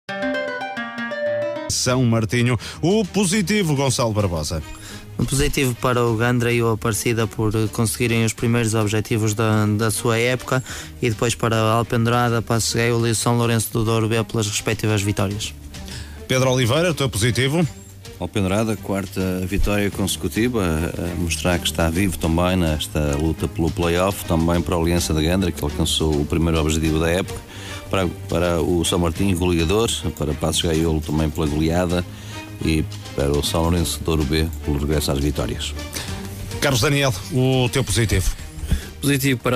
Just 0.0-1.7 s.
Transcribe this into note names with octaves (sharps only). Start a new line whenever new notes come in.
G3
C4
C5
B4
G5
A#3
A#3
D5
A2
E4
D#4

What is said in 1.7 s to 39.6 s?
São Martinho. O positivo, Gonçalo Barbosa. Um positivo para o Gandra e o Aparecida por conseguirem os primeiros objetivos da, da sua época e depois para a Alpendurada, Passo Gaio e São Lourenço do Douro B pelas respectivas vitórias. Pedro Oliveira, teu positivo? Alpendurada, quarta vitória consecutiva, a mostrar que está vivo também nesta luta pelo play-off, também para a Aliança da Gandra, que alcançou o primeiro objetivo da época, para, para o São Martinho, goleador, para Passos Gaiolo também pela goleada, e para o São Lourenço de B pelo regresso às vitórias. Carlos Daniel, o teu positivo. Positivo para